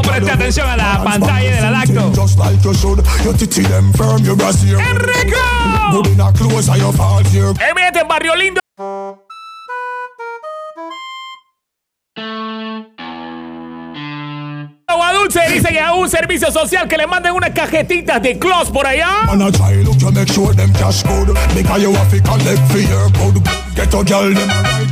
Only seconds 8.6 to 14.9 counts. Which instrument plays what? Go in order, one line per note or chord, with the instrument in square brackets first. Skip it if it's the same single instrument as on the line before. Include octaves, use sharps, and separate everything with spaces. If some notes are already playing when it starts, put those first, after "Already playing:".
[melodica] G3
E6
B4
A#4
D#5
E4
C6
[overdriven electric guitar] A3
E2
D3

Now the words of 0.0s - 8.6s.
preste atención a la pantalla de la lacto. Like clothes, en Barrio Lindo,